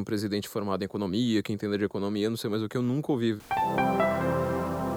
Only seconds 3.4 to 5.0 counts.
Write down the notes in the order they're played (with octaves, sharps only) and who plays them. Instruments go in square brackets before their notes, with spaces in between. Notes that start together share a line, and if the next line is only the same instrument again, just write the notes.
[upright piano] G5
[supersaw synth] F2 C3 E3 G3 C4 [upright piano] A5
[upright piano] G5
E5
C5